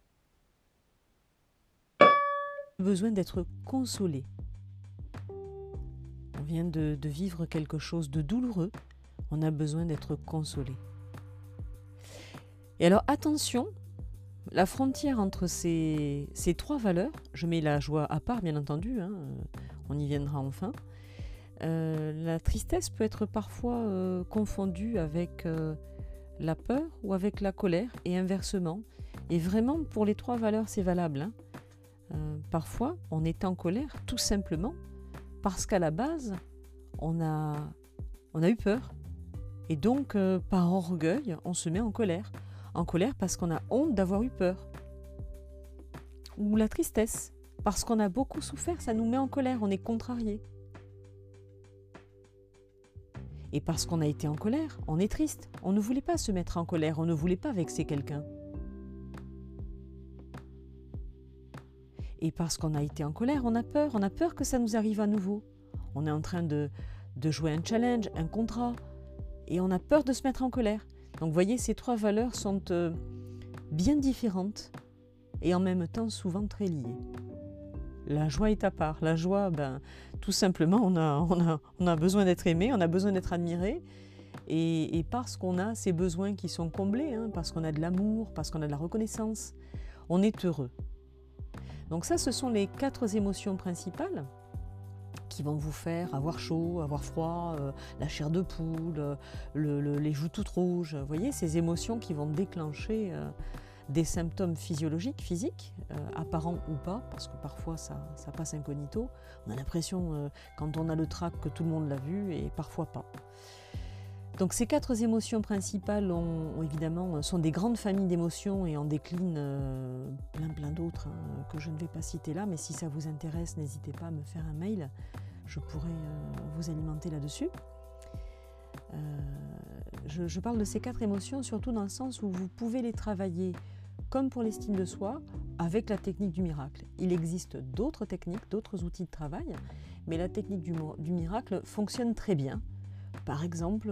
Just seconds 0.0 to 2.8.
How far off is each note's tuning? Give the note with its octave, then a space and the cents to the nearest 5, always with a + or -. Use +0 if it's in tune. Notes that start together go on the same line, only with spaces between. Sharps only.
D5 -45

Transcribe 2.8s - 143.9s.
besoin d'être consolé. On vient de vivre quelque chose de douloureux, on a besoin d'être consolé. Et alors attention, la frontière entre ces, trois valeurs, je mets la joie à part bien entendu, hein, euh, on y viendra enfin, euh, la tristesse peut être parfois euh, confondue avec la peur ou avec la colère et inversement. Et vraiment pour les trois valeurs c'est valable. Hein. parfois on est en colère tout simplement parce qu'à la base on a, on a eu peur. Et donc par orgueil on se met en colère en colère parce qu'on a honte d'avoir eu peur. Ou la tristesse, parce qu'on a beaucoup souffert, ça nous met en colère, on est contrarié. Et parce qu'on a été en colère, on est triste. On ne voulait pas se mettre en colère, on ne voulait pas vexer quelqu'un. Et parce qu'on a été en colère, on a peur, on a peur que ça nous arrive à nouveau. On est en train de, de jouer un challenge, un contrat, et on a peur de se mettre en colère. Donc vous voyez, ces trois valeurs sont euh, bien différentes et en même temps souvent très liées. La joie est à part. La joie, ben, tout simplement, on a, besoin d'être aimé, on a besoin d'être admiré. Et, parce qu'on a ces besoins qui sont comblés, hein, parce qu'on a de l'amour, parce qu'on a de la reconnaissance, on est heureux. Donc ça, ce sont les quatre émotions principales qui vont vous faire avoir chaud, avoir froid, euh, la chair de poule, euh, les joues toutes rouges. Vous voyez, ces émotions qui vont déclencher euh, des symptômes physiologiques, physiques, apparents ou pas, parce que parfois ça, ça passe incognito. On a l'impression, quand on a le trac, que tout le monde l'a vu, et parfois pas. Donc ces quatre émotions principales évidemment sont des grandes familles d'émotions et en déclinent plein plein d'autres hein, que je ne vais pas citer là, mais si ça vous intéresse, n'hésitez pas à me faire un mail je pourrais euh, vous alimenter là-dessus. Euh, je, parle de ces quatre émotions surtout dans le sens où vous pouvez les travailler comme pour l'estime de soi avec la technique du miracle. Il existe d'autres techniques, d'autres outils de travail, mais la technique du, miracle fonctionne très bien. Par exemple,